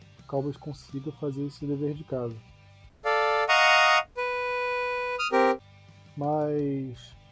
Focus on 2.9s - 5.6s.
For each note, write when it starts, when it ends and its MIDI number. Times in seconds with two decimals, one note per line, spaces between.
3.05 3.44 69
3.05 3.44 74
3.05 3.44 77
3.49 3.98 75
3.49 3.98 77
3.49 3.98 78
3.49 3.98 82
3.49 3.98 85
3.49 3.98 87
4.17 5.15 71
5.19 5.27 87
5.19 5.27 89
5.32 5.51 60
5.32 5.51 67
5.32 5.51 70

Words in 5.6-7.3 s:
Mas